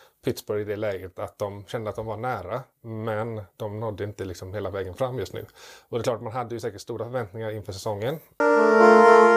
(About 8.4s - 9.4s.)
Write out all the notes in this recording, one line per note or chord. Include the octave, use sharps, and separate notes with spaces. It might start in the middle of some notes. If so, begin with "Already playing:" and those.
Already playing: D4 A#4
A3
F4
A3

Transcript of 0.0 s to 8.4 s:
Pittsburgh i det läget att de kände att de var nära, men de nådde inte liksom hela vägen fram just nu. Och det är klart, man hade ju säkert stora förväntningar inför säsongen,